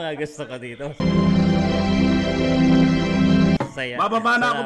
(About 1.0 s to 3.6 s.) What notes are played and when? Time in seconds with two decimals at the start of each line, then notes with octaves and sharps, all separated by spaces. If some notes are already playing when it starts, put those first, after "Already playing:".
Already playing: F2 E3 G3 C4 C6
1.25 G5
1.62 E5
3.06 G5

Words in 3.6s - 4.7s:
Saya. Bababa na ako